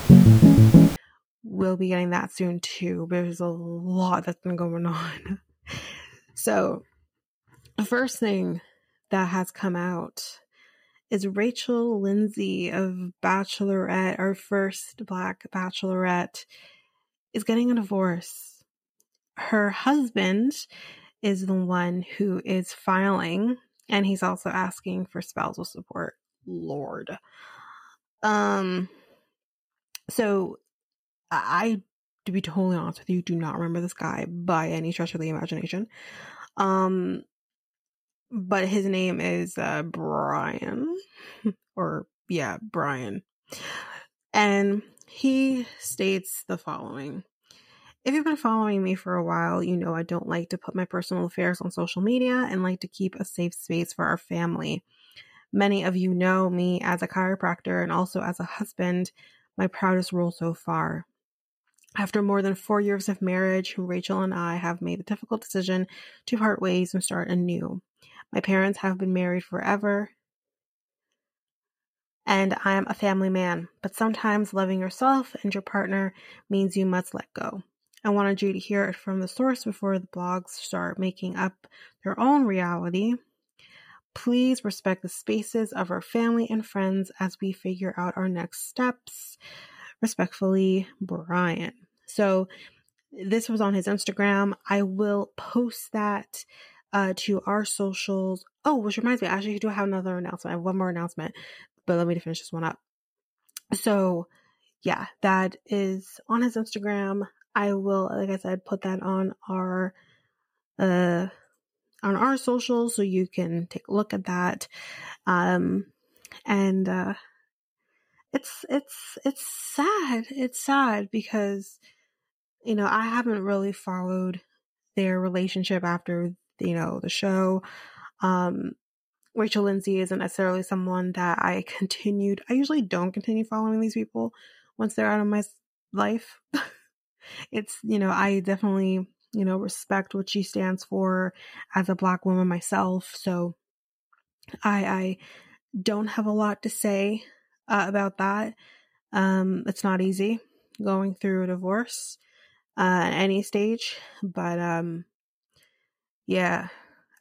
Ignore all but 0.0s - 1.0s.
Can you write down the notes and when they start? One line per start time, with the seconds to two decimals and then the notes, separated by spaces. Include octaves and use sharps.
0.09 C#3 F#3 A#3
0.26 A2
0.42 E3 G#3 C#4
0.57 A2
0.74 E3 G#3 C#4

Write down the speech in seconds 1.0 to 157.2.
we'll be getting that soon too. There's a lot that's been going on. so, the first thing that has come out is Rachel Lindsay of Bachelorette, our first Black Bachelorette, is getting a divorce. Her husband is the one who is filing and he's also asking for spousal support. lord. Um, so I, to be totally honest with you, do not remember this guy by any stretch of the imagination. Um, but his name is uh, Brian, or yeah, Brian. And he states the following. If you've been following me for a while, you know I don't like to put my personal affairs on social media and like to keep a safe space for our family. Many of you know me as a chiropractor and also as a husband, my proudest role so far. After more than four years of marriage, Rachel and I have made the difficult decision to part ways and start anew. My parents have been married forever, and I am a family man, but sometimes loving yourself and your partner means you must let go. I wanted you to hear it from the source before the blogs start making up their own reality. Please respect the spaces of our family and friends as we figure out our next steps. Respectfully, Brian. So this was on his Instagram. I will post that uh, to our socials. Oh, which reminds me, I actually do have another announcement. I have one more announcement, but let me finish this one up. So yeah, that is on his Instagram. I will, like I said, put that on our, uh, on our socials so you can take a look at that. Um, and, uh, it's, it's, it's sad. It's sad because, you know, I haven't really followed their relationship after, you know, the show. Um, Rachel Lindsay isn't necessarily someone that I continued. I usually don't continue following these people once they're out of my life. it's, you know, I definitely, you know, respect what she stands for as a black woman myself. So I, I don't have a lot to say uh, about that. Um, it's not easy going through a divorce, uh, at any stage, but, um, yeah,